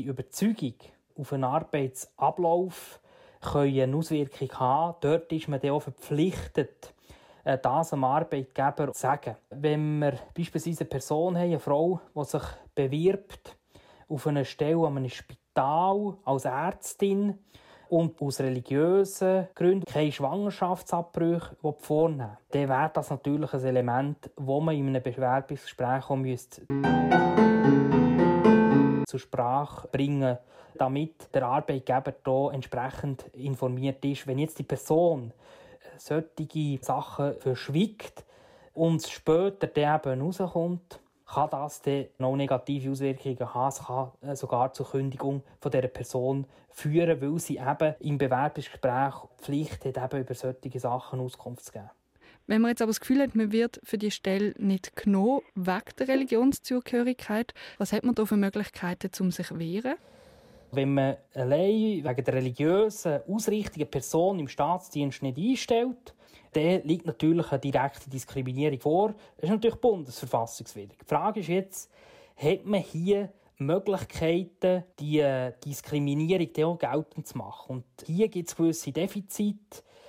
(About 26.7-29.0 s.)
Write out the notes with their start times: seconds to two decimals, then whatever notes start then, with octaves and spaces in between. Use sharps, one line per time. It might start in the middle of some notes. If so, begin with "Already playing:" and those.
Already playing: C#3
26.84 E2 G5
27.10 F3 F#5
27.37 A3
27.64 C#3
27.91 E2
28.18 F3
28.44 A3
28.71 C#3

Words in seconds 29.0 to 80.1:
zur Sprache bringen müsste, damit der Arbeitgeber hier entsprechend informiert ist. Wenn jetzt die Person solche Sachen verschwiegt und es später dann eben rauskommt, kann das dann noch negative Auswirkungen haben. Es kann äh, sogar zur Kündigung von dieser Person führen, weil sie eben im Bewerbungsgespräch Pflicht hat, eben über solche Sachen Auskunft zu geben. Wenn man jetzt aber das Gefühl hat, man wird für die Stelle nicht genommen wegen der Religionszugehörigkeit, was hat man da für Möglichkeiten, um sich zu wehren? Wenn man allein wegen der religiösen Ausrichtung eine Person im Staatsdienst nicht einstellt, dann liegt natürlich eine direkte Diskriminierung vor. Das ist natürlich bundesverfassungswidrig. Die Frage ist jetzt, hat man hier Möglichkeiten, die äh, Diskriminierung auch geltend zu machen? Und hier gibt es gewisse Defizite.